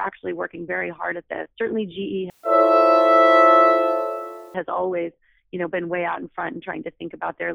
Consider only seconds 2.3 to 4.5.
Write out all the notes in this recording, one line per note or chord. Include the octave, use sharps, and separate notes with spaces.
E4 F4 A4 C5 C#5 E5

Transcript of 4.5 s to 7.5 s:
has always, you know, been way out in front and trying to think about their